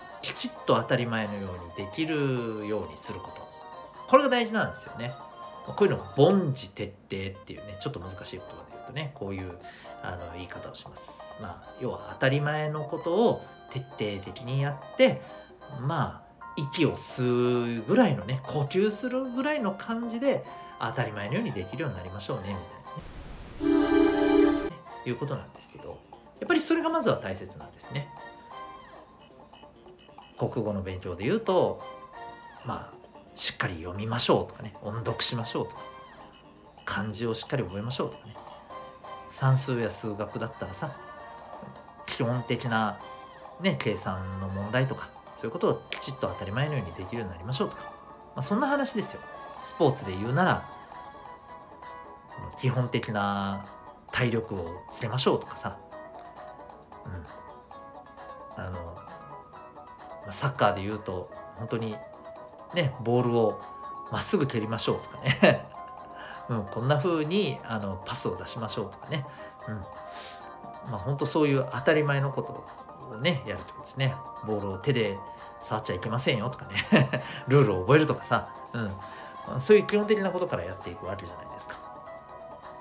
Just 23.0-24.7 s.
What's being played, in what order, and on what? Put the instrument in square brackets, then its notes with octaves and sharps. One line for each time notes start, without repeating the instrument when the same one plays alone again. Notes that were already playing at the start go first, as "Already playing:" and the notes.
[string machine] D4 E4 G4 G#4 D5 G5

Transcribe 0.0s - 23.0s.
きちっと当たり前のようにできるようにすること。これが大事なんですよね。こういうのを凡事徹底っていうね、ちょっと難しい言葉で言うとね、こういうあの言い方をします。まあ、要は当たり前のことを徹底的にやって、まあ、息を吸うぐらいのね、呼吸するぐらいの感じで当たり前のようにできるようになりましょうね、みたいなね、